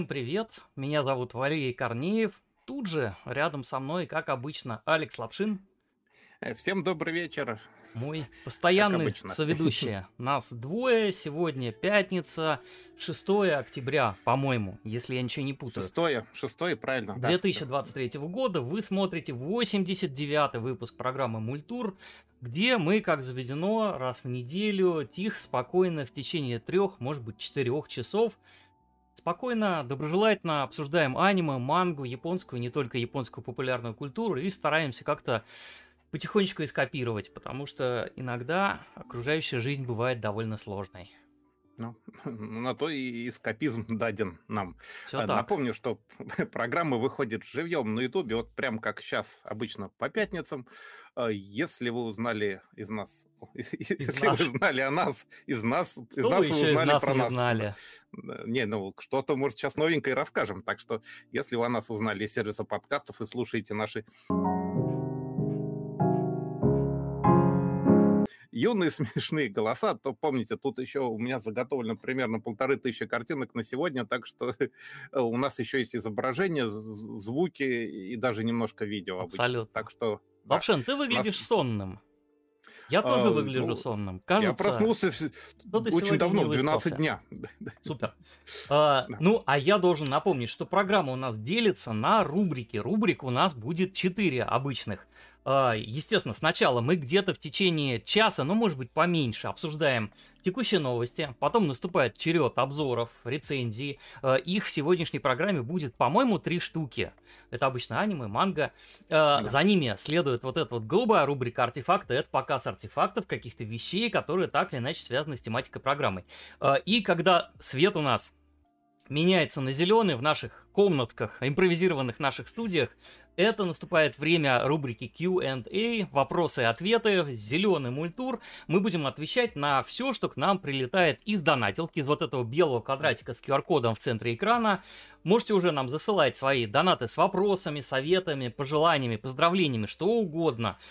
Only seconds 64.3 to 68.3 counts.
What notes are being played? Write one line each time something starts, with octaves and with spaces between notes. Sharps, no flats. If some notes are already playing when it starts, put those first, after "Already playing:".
Already playing: F#2 F3 G#3 C#4 G#5 C6
F#5 A#5
C3 D#3 F#3 C4
C3 D#3 G#3
C3 D#3 F#3 F5 G#5
C#2 C#3 F3 G#3
F#2 C#3 F3 G#5 C6
G#2 F3 G#3 C#4